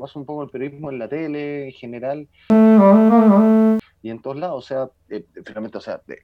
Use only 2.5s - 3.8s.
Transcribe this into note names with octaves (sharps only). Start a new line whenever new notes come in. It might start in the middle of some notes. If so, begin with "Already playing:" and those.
Already playing: A3
G3
A3
A#3
A3
G3
A3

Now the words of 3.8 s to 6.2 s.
y en todos lados. O sea, eh, finalmente, o sea,